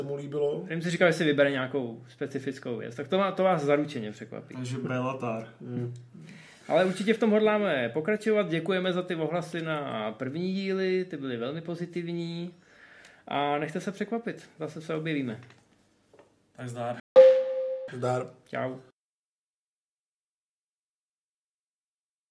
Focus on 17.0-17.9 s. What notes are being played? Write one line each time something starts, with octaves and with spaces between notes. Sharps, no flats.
C5